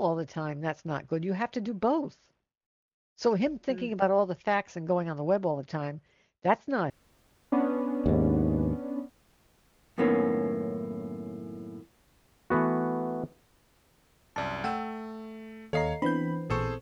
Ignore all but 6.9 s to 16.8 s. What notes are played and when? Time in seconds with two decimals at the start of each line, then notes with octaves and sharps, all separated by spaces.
7.52 B3 C#4 D4
8.06 D#2 G#2
9.98 F#2 A2 D#3 A#3 B3 C#4
12.50 E3 A3 B3 F#4
14.36 C2 F#2 D5 A5
14.64 A3 F#5 G5 E6
15.73 D#2 A4 C#5 D#5 F5 A#5 C7
16.02 E3 B3 C4 D4 B5 G6
16.50 A1 A#2 G#4 A4 C5 C#6